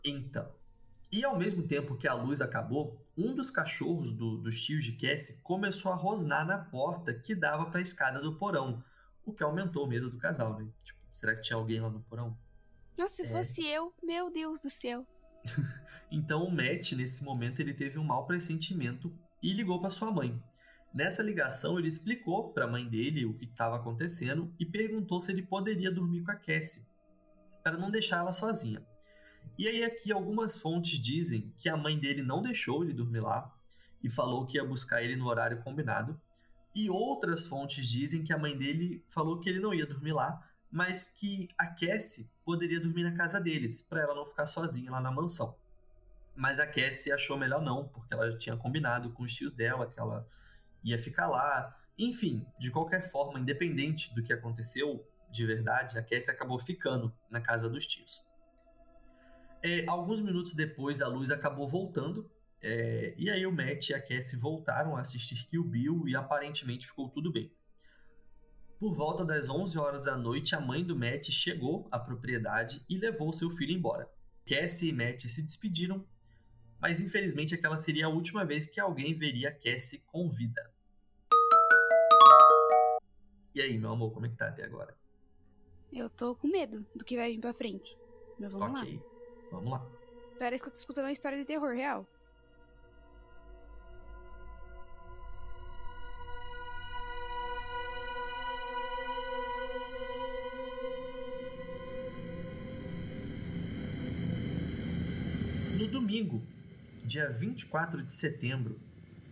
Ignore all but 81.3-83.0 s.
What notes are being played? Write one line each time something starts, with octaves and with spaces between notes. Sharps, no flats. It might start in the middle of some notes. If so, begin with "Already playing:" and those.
A#4 D#6
E5 E6
A#4 F#6
E5
A#4 D#6
C#6
D#6
D#5 F#5 E6
D#6
A#4
D#5 F#5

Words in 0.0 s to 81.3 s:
Então, e ao mesmo tempo que a luz acabou, um dos cachorros do- dos tios de Cassie começou a rosnar na porta que dava para a escada do porão, o que aumentou o medo do casal, né? Tipo, será que tinha alguém lá no porão? Nossa, se É. fosse eu, meu Deus do céu. Então o Matt, nesse momento, ele teve um mau pressentimento e ligou para sua mãe. Nessa ligação, ele explicou para a mãe dele o que estava acontecendo e perguntou se ele poderia dormir com a Cassie, para não deixar ela sozinha. E aí aqui algumas fontes dizem que a mãe dele não deixou ele dormir lá e falou que ia buscar ele no horário combinado. E outras fontes dizem que a mãe dele falou que ele não ia dormir lá, mas que a Cassie poderia dormir na casa deles, para ela não ficar sozinha lá na mansão. Mas a Cassie achou melhor não, porque ela tinha combinado com os tios dela que ela ia ficar lá. Enfim, de qualquer forma, independente do que aconteceu de verdade, a Cassie acabou ficando na casa dos tios. É, alguns minutos depois, a luz acabou voltando. é, e aí o Matt e a Cassie voltaram a assistir Kill Bill e aparentemente ficou tudo bem. Por volta das 11 horas da noite, a mãe do Matt chegou à propriedade e levou seu filho embora. Cassie e Matt se despediram, mas infelizmente aquela seria a última vez que alguém veria Cassie com vida.